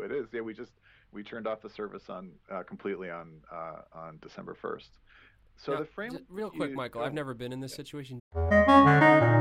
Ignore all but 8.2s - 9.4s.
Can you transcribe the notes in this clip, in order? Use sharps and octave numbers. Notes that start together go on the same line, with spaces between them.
E2
G#3
C#4
D3
D#4
A#2